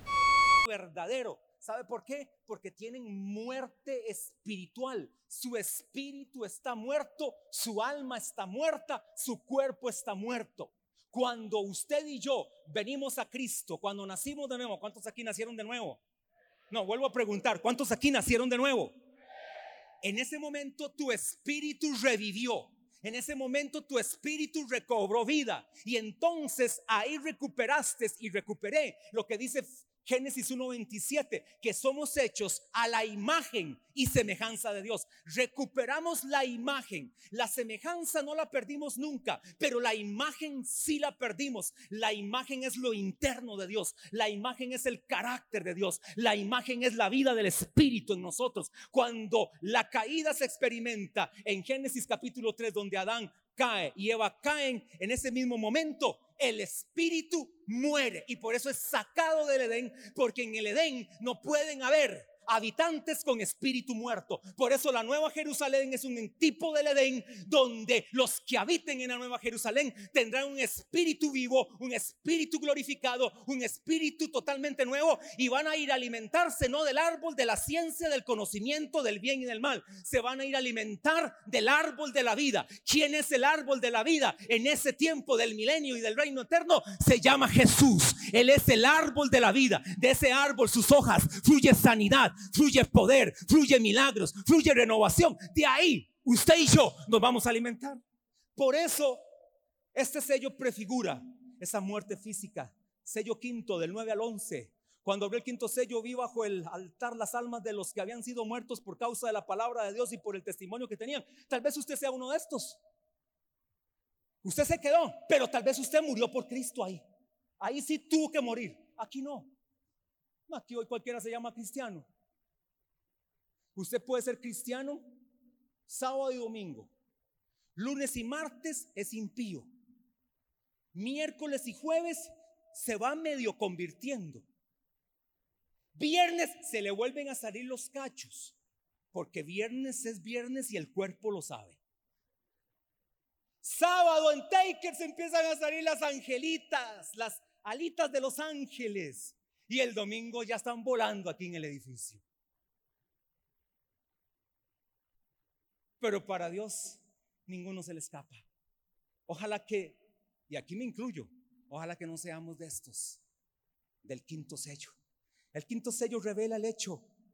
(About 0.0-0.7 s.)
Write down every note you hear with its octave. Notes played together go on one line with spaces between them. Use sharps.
C#6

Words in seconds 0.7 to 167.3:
verdadero. ¿Sabe por qué? Porque tienen muerte espiritual. Su espíritu está muerto, su alma está muerta, su cuerpo está muerto. Cuando usted y yo venimos a Cristo, cuando nacimos de nuevo, ¿cuántos aquí nacieron de nuevo? No, vuelvo a preguntar, ¿cuántos aquí nacieron de nuevo? En ese momento tu espíritu revivió. En ese momento tu espíritu recobró vida y entonces ahí recuperaste y recuperé lo que dice Génesis 1.27, que somos hechos a la imagen y semejanza de Dios. Recuperamos la imagen. La semejanza no la perdimos nunca, pero la imagen sí la perdimos. La imagen es lo interno de Dios. La imagen es el carácter de Dios. La imagen es la vida del Espíritu en nosotros. Cuando la caída se experimenta en Génesis capítulo 3, donde Adán cae. Y Eva caen en ese mismo momento, el espíritu muere. Y por eso es sacado del Edén, porque en el Edén no pueden haber habitantes con espíritu muerto. Por eso la Nueva Jerusalén es un tipo del Edén donde los que habiten en la Nueva Jerusalén tendrán un espíritu vivo, un espíritu glorificado, un espíritu totalmente nuevo y van a ir a alimentarse no del árbol de la ciencia, del conocimiento del bien y del mal, se van a ir a alimentar del árbol de la vida. ¿Quién es el árbol de la vida en ese tiempo del milenio y del reino eterno? Se llama Jesús. Él es el árbol de la vida. De ese árbol sus hojas fluye sanidad, fluye poder, fluye milagros, fluye renovación. De ahí usted y yo nos vamos a alimentar. Por eso este sello prefigura esa muerte física. Sello quinto del 9 al 11. Cuando abrió el quinto sello, vi bajo el altar las almas de los que habían sido muertos por causa de la palabra de Dios y por el testimonio que tenían. Tal vez usted sea uno de estos. Usted se quedó, pero tal vez usted murió por Cristo ahí. Ahí sí tuvo que morir. Aquí no. Aquí hoy cualquiera se llama cristiano. Usted puede ser cristiano sábado y domingo. Lunes y martes es impío. Miércoles y jueves se va medio convirtiendo. Viernes se le vuelven a salir los cachos, porque viernes es viernes y el cuerpo lo sabe. Sábado en Taker se empiezan a salir las angelitas, las alitas de los ángeles. Y el domingo ya están volando aquí en el edificio. Pero para Dios ninguno se le escapa. Ojalá que, y aquí me incluyo, ojalá que no seamos de estos, del quinto sello. El quinto sello revela el hecho,